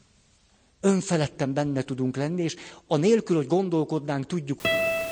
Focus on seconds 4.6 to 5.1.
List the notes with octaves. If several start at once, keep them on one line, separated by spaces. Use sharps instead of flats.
E5